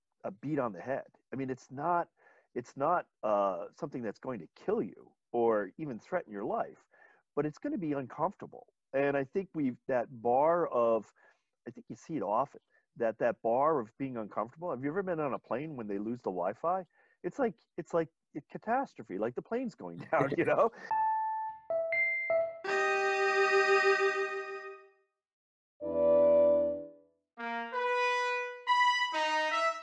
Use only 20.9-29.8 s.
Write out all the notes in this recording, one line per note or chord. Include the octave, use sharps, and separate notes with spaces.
A5
E5
C7
E5
G4 D#5
E2 D4 E4 B4 D5
A#3
B4
B5
D#4
E5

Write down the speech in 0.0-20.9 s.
a beat on the head i mean it's not it's not uh, something that's going to kill you or even threaten your life, but it's going to be uncomfortable. And I think we've that bar of, I think you see it often that that bar of being uncomfortable. Have you ever been on a plane when they lose the Wi-Fi? It's like it's like a catastrophe, like the plane's going down, you know.